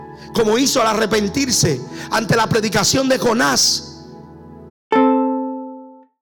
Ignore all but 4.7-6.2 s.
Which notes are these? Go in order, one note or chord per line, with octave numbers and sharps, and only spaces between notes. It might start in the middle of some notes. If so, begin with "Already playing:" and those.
C4 A4